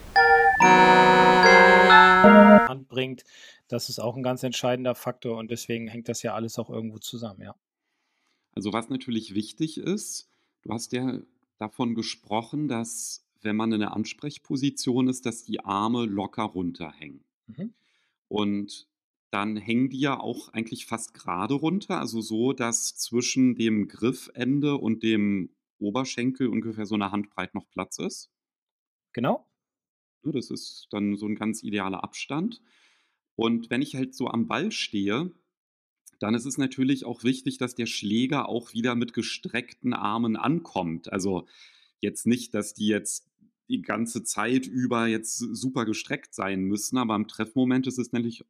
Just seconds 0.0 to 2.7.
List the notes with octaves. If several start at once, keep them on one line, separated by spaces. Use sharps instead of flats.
A#4 G5 A6
D#3 F#3 B3 C4 A#5 B5 D7
G3 A#4 C5 G#6 C7
A5 E6 F#6
G#3 A#3 A#4 D#5 F5 A#5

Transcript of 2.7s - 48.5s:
Hand bringt, das ist auch ein ganz entscheidender Faktor und deswegen hängt das ja alles auch irgendwo zusammen, ja. Also was natürlich wichtig ist, Du hast ja davon gesprochen, dass wenn man in der Ansprechposition ist, dass die Arme locker runterhängen. Mhm. Und dann hängen die ja auch eigentlich fast gerade runter, also so, dass zwischen dem Griffende und dem Oberschenkel ungefähr so eine Handbreit noch Platz ist. Genau. Das ist dann so ein ganz idealer Abstand. Und wenn ich halt so am Ball stehe, dann ist es natürlich auch wichtig, dass der Schläger auch wieder mit gestreckten Armen ankommt. Also jetzt nicht, dass die jetzt die ganze Zeit über jetzt super gestreckt sein müssen, aber im Treffmoment ist es natürlich,